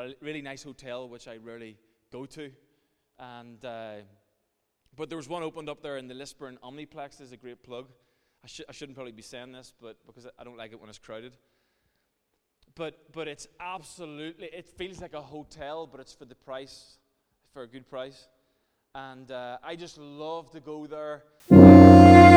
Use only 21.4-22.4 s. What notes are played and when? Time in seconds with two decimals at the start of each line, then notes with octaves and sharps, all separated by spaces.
21.50 F#2 D#3 F#3 C4 F4